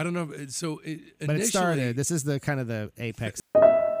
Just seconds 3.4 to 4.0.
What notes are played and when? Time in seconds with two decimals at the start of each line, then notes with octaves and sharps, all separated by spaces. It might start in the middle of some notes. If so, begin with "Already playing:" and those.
3.55 D#5
3.62 E5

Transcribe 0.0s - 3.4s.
I don't know. So it, But initially, it started. This is the kind of the apex.